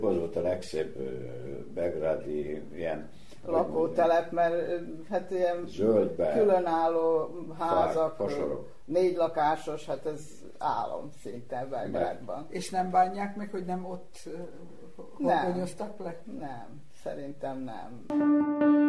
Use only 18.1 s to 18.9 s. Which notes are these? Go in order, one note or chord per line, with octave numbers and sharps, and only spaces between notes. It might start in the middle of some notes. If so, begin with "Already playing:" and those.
Already playing: D4
D4
D4
D4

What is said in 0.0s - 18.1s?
az volt a legszebb belgrádi ilyen lakótelep, mert hát ilyen Zöldbe, különálló házak, fák, négy lakásos, hát ez álom szinte Belgrádban. És nem bánják meg, hogy nem ott horgonyoztak le? Nem, szerintem nem,